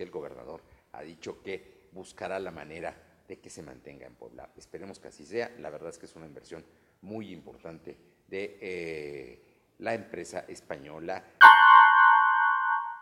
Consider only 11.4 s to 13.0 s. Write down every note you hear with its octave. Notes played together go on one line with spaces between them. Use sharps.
A5 A#5 C6 C#6 F#6 G6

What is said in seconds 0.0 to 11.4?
el gobernador ha dicho que buscará la manera de que se mantenga en Puebla. Esperemos que así sea, la verdad es que es una inversión muy importante de eh, la empresa española